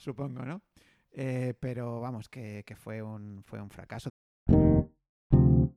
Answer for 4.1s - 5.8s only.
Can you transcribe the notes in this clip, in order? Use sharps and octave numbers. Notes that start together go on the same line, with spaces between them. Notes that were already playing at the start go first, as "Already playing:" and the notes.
F1 D#2 D#3
D2 C3 F3 C4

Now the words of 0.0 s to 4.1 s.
Supongo, ¿no? Eh, pero vamos, que, que fue, un, fue un fracaso.